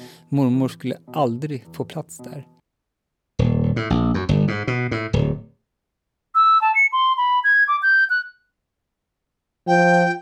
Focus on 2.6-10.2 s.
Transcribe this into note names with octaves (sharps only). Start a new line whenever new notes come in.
D#1
A2
A#1
F#2
G1
G#2
B2
A2
D1
E6
A5
C#7
C6
B5
G#6
D6
G6
F#6
F3 G5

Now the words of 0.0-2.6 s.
Mormor skulle aldrig få plats där.